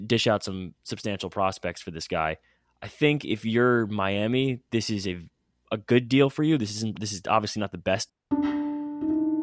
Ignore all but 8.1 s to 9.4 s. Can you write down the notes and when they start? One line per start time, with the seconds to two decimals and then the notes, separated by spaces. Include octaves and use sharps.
8.31 D4
9.01 D#4
9.10 E4